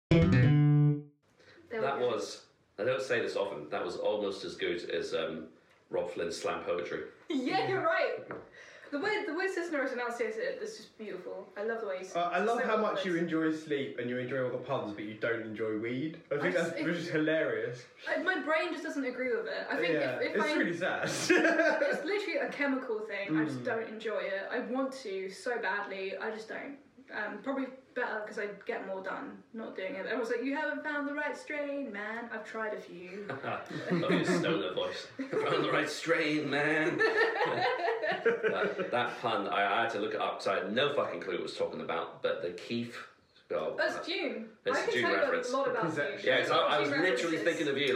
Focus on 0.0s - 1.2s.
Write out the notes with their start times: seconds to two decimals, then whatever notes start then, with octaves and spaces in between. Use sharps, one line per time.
0.11 E3
0.22 F#2
0.32 B2
0.43 D3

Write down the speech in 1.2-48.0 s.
There That go. was. I don't say this often. That was almost as good as um, Robb Flynn's slam poetry. Yeah, you're right. The way the way Cisneros enunciates it is just beautiful. I love the way he's. Uh, I love so how much you enjoy sleep and you enjoy all the puns, but you don't enjoy weed. I think I that's see. which is hilarious. I, my brain just doesn't agree with it. I think yeah, if, if it's I really sad. it's literally a chemical thing. I just Mm. don't enjoy it. I want to so badly. I just don't. Um, probably better because I get more done not doing it. I was like, you haven't found the right strain, man. I've tried a few. Love your stoner voice. Found the right strain, man. that, that pun, I, I had to look it up because I had no fucking clue what it was talking about. But the Kief. Oh, That's uh, Dune. That's I a can Dune tell reference. you a lot about Dune. that- yeah, because I, I was Dune literally references. thinking of you.